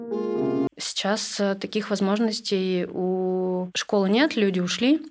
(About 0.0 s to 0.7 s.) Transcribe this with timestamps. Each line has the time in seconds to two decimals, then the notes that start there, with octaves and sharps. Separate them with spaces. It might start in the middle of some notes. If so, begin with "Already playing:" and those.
Already playing: A#3
0.11 G#3 F4
0.35 C3
0.41 C#3